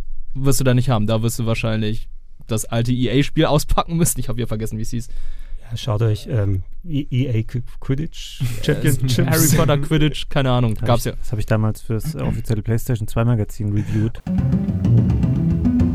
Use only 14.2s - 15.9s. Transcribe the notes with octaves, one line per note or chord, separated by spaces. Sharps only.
F#3
C3
G3
F#2
A#1
F#2
C#2
C3
E3
E2
B3
F2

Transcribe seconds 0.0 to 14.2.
wirst du da nicht haben. Da wirst du wahrscheinlich das alte EA-Spiel auspacken müssen. Ich habe ja vergessen, wie es hieß. Ja, schaut euch ähm, EA Quidditch Championships. Harry Potter Quidditch, keine Ahnung, gab's ich, ja. Das habe ich damals fürs offizielle PlayStation 2 Magazin reviewed.